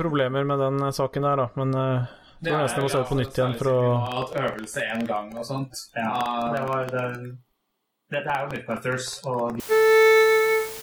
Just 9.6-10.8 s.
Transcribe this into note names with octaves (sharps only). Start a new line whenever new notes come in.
A4